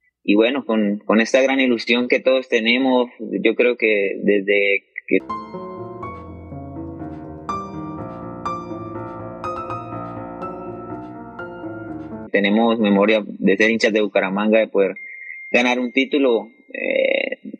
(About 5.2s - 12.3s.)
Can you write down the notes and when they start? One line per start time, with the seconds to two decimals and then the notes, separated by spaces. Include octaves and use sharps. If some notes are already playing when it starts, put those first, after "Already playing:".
Already playing: C2
5.29 A3 C6
5.54 F#3
5.77 A#2
6.02 F1 C#6
6.27 F1
6.52 C#3
6.76 E2
7.00 D#2
7.24 D#2
7.49 G3 D6
7.73 D#3
7.98 A#1
8.22 A#1
8.45 F3 D6
8.70 A2
8.95 A#1
9.19 A#1
9.44 F3 D#6
9.56 E6
9.68 A#2 D#6
9.92 A#1
10.16 A#1
10.41 F#3 E6
10.66 A#2
10.89 B1
11.15 A#3
11.39 F3 F6
11.63 A2
11.88 D#2
12.11 A3